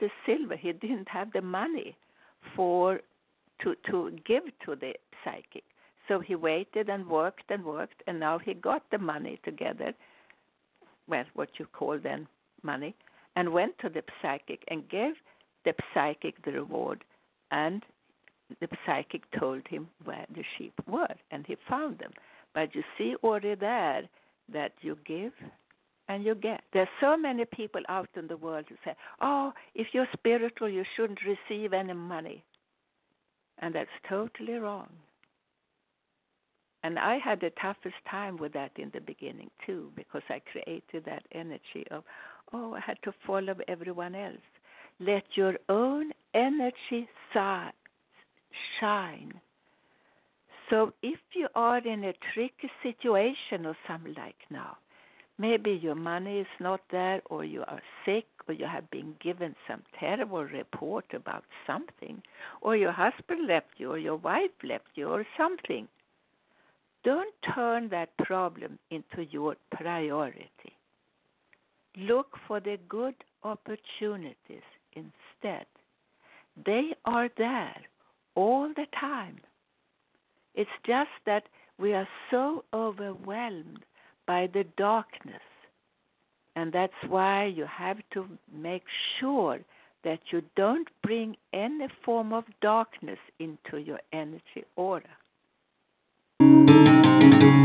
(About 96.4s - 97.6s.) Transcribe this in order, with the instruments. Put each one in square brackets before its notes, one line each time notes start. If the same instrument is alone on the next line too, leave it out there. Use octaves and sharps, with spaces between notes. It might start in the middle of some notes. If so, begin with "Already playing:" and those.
Already playing: [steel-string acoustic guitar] C#3 [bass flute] D#4
[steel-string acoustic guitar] D3
C3
C3
C#3
C3
C#3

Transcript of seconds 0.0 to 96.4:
the silver, he didn't have the money for to to give to the psychic. So he waited and worked and worked and now he got the money together well what you call then money and went to the psychic and gave the psychic the reward, and the psychic told him where the sheep were, and he found them. But you see already there that you give and you get. There's so many people out in the world who say, "Oh, if you're spiritual, you shouldn't receive any money," and that's totally wrong. And I had the toughest time with that in the beginning too, because I created that energy of, oh, I had to follow everyone else. Let your own energy shine. So if you are in a tricky situation or something like now, maybe your money is not there, or you are sick, or you have been given some terrible report about something, or your husband left you, or your wife left you, or something don't turn that problem into your priority. Look for the good opportunities instead. They are there all the time. It's just that we are so overwhelmed by the darkness. And that's why you have to make sure that you don't bring any form of darkness into your energy aura.